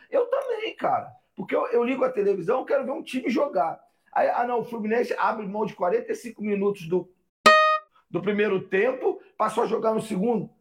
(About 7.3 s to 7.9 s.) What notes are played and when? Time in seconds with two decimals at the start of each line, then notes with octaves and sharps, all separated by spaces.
7.46 D#5